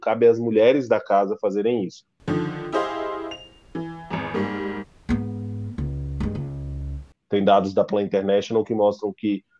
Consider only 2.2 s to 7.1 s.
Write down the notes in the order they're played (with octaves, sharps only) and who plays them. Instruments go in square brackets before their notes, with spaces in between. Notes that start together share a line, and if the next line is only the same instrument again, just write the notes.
[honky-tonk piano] D3 D#3 F3
E4 G4 G#4 C5 D#5 F5
F7
E3
G#1 E2
G#2 G3 A#3
[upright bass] G#2 B3
C#2
G2 G#3
C#2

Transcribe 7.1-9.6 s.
Tem dados da Plan International que mostram que